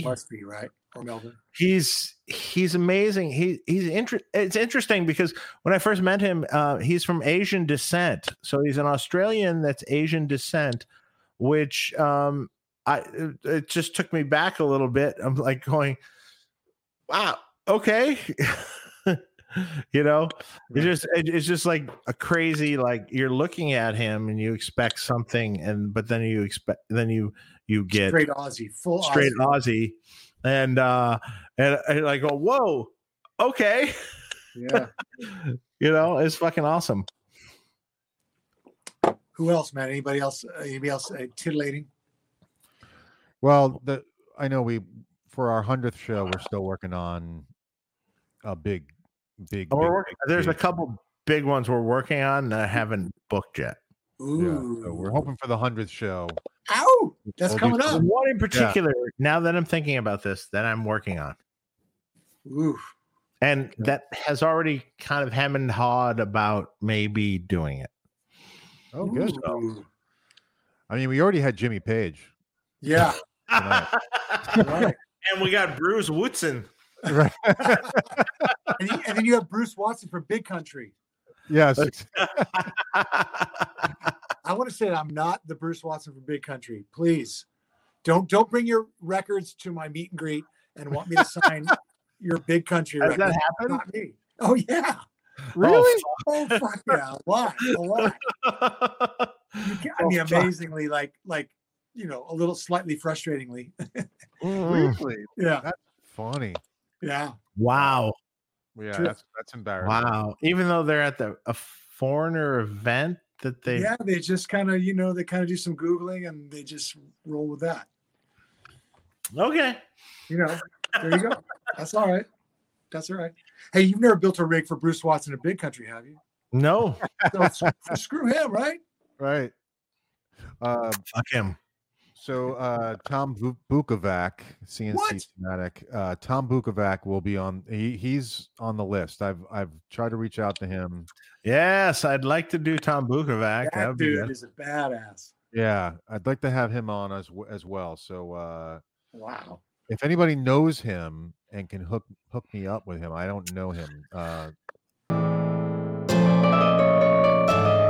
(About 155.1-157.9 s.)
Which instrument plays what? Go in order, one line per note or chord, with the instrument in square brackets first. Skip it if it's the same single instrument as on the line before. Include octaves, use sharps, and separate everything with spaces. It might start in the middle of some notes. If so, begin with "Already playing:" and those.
Already playing: [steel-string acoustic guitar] A2 E3 G#3 C4 E4 [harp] D5
[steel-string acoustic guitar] A#2 F3 A3 C#4 [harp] C5
[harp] D5
D5
E5
D#5
C#5
C#5
D5
[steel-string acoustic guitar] G#2 E3 A3 D4 [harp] E5
[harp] D#5